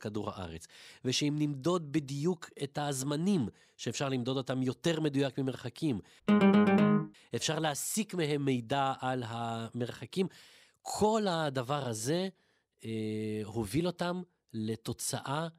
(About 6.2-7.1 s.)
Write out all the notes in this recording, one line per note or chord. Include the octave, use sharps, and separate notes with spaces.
G#2 G#3
G3
G#2 G#3
G3
D#3 G#3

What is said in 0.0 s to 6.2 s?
כדור הארץ, ושאם נמדוד בדיוק את הזמנים, שאפשר למדוד אותם יותר מדויק ממרחקים,